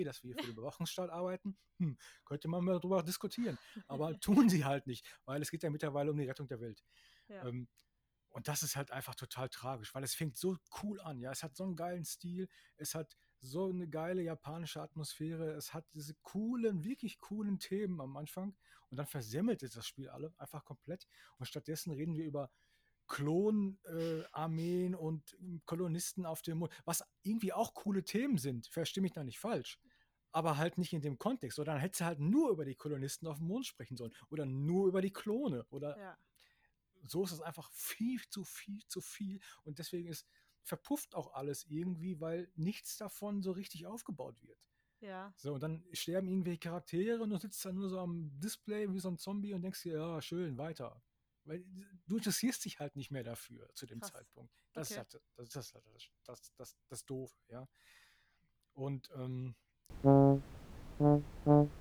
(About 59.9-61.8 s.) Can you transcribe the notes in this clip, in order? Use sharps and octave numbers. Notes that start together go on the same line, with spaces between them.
C#3
D3
D3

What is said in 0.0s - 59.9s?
dass wir hier für den Überwachungsstaat arbeiten? Hm, könnte man mal drüber diskutieren. Aber tun sie halt nicht, weil es geht ja mittlerweile um die Rettung der Welt. Ja. Ähm, und das ist halt einfach total tragisch, weil es fängt so cool an. Ja, es hat so einen geilen Stil, es hat so eine geile japanische Atmosphäre, es hat diese coolen, wirklich coolen Themen am Anfang und dann versemmelt es das Spiel alle einfach komplett. Und stattdessen reden wir über Klonarmeen und Kolonisten auf dem Mond, was irgendwie auch coole Themen sind, verstehe mich da nicht falsch. Aber halt nicht in dem Kontext, sondern hätte sie halt nur über die Kolonisten auf dem Mond sprechen sollen oder nur über die Klone oder ja. So ist es einfach viel zu viel zu viel und deswegen ist verpufft auch alles irgendwie, weil nichts davon so richtig aufgebaut wird. Ja. So, und dann sterben irgendwelche Charaktere und du sitzt dann nur so am Display wie so ein Zombie und denkst dir, ja, schön, weiter. Weil du interessierst dich halt nicht mehr dafür zu dem Krass. Zeitpunkt. Das Okay. ist halt das, ist das, das, das, das, Doofe, ja. Und ähm,